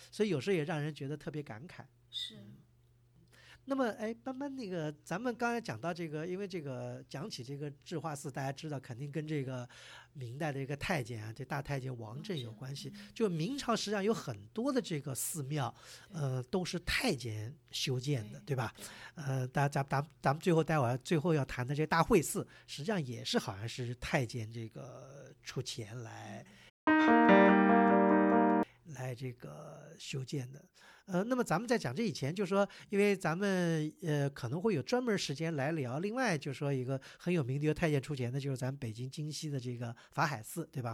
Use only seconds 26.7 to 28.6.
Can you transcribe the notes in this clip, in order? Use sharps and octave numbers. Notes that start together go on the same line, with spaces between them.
D#4
A#3
G3
G3
A#3
G3
D#4
A#3